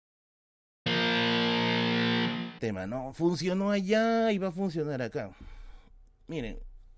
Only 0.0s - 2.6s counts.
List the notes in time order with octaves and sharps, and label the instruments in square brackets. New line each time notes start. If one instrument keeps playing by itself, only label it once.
[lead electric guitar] F3 A#3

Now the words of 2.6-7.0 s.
tema, ¿no? Funcionó allá y va a funcionar acá. Miren,